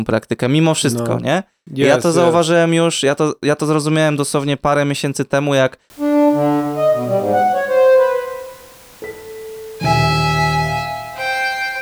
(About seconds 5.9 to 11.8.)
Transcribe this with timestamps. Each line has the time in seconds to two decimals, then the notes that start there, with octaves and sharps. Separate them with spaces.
5.99 D4
6.33 D3
6.77 D#5
6.92 B2
7.06 G3
7.18 G#2
7.33 F#5
7.54 C#5
7.69 C5
7.98 B4
9.02 A4 B6
9.81 D#1 D#3 E5 G#5
10.65 F5
11.15 C5 G5